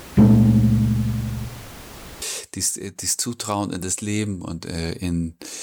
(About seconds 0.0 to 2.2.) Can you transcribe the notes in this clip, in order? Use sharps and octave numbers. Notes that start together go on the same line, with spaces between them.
C#2 A#2 G#3 A3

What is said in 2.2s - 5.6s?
dies, dies Zutrauen in das Leben und äh, in,